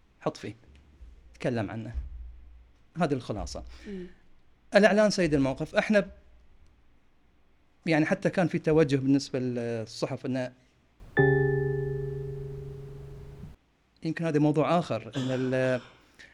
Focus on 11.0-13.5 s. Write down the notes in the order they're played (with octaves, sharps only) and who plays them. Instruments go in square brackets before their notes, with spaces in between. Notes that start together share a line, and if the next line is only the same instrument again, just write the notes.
[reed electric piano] C2 C#3 G4 G#4 A6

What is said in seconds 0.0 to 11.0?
حط فيه. تكلم عنه. هذه الخلاصة. مم. الإعلان سيد الموقف. إحنا يعني حتى كان في توجه بالنسبة للصحف إنه